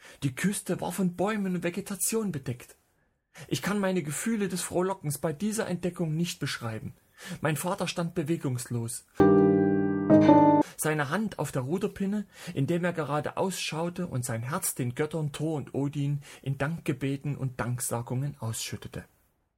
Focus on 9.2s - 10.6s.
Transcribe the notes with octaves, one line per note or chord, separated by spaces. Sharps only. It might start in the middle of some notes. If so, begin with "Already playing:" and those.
Already playing: G2 D#3 G3 G4
G#2 D#3 G#3 D#4
D4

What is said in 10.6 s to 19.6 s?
seine Hand auf der Ruderpinne, indem er gerade ausschaute und sein Herz den Göttern Thor und Odin in Dankgebeten und Danksagungen ausschüttete.